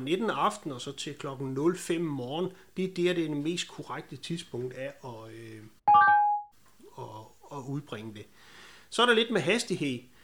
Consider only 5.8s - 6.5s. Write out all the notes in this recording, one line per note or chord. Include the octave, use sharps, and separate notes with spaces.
G#5
D6
G6
G#5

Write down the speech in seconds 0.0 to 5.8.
19 aften og så til klokken 05 morgen, det er der, det er det mest korrekte tidspunkt af at,